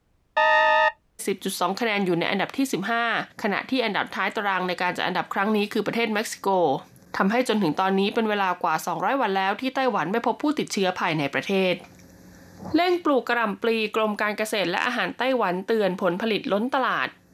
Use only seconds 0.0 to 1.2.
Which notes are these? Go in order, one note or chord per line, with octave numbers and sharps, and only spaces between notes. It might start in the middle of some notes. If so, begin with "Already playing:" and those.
D#5 A5 A#5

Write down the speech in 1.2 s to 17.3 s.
70.2 คะแนนอยู่ในอันดับที่ 15 ขณะที่อันดับท้ายตารางในการจัดอันดับครั้งนี้คือประเทศเม็กซิโก ทำให้จนถึงตอนนี้เป็นเวลากว่า 200 วันแล้วที่ไต้หวันไม่พบผู้ติดเชื้อภายในประเทศ เร่งปลูกกระหล่ำปลีกรมการเกษตรและอาหารไต้หวันเตือนผลผลิตล้นตลาด